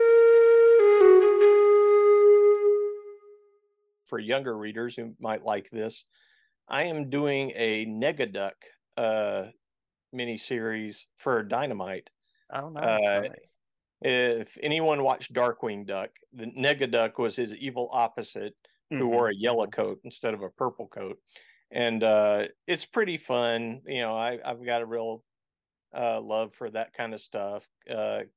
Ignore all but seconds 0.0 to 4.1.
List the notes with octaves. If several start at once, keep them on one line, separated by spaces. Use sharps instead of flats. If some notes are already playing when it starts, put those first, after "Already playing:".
Already playing: A#4
G#4
F#4
G#4
G#4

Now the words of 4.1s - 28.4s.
for younger readers who might like this, I am doing a Negaduck uh, miniseries for Dynamite. Oh, nice. Uh, nice. If anyone watched Darkwing Duck, the Negaduck was his evil opposite who mm-hmm. wore a yellow coat instead of a purple coat. And uh, it's pretty fun. You know, I, I've got a real uh, love for that kind of stuff